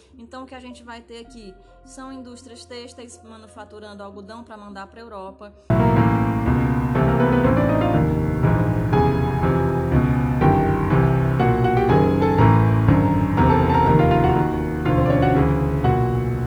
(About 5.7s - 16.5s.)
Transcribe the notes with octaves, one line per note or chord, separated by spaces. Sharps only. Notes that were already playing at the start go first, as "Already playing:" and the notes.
Already playing: B1 A2 E3 F#3 E4 F#4
A#3 A#4
A1 A2 E3 A#3 A#4
C#2 B2
C2 C3 E3 A3 A4
A#3 A#4
B3 B4
B3 B4
A1 A2 E3 C4 C5
D4 D5
D#4 D#5
F4 F5
F1 D#2 D#3
A#1 G#2 E3
F1 E2 C#3 E3 G#4 G#5
F1 F2 C3 E3
C#2 B2
G1 F#2 D#3 G4 G5
C2 C3 E3
B1 A#2 F#4 F#5
F#4 F#5
G4 G5
F#1 F#2 D#3 G#4 G#5
A4 A5
A1 A2 E3 A#4 A#5
G#1 F#2 D3
F#1 E2 C3 E3 A#4 A#5
A4 A5
A5
A#4 A#5
F1 D#2 D#3 A#4 A#5
F4 F5
F4 F5
F#4 F#5
D#2 D#3
E1 D2 D3 F4 F5
C4 C5
D5
C#4 C#5
F#4 F#5
D2 C#3 E3
B1 A#2 F#4 F#5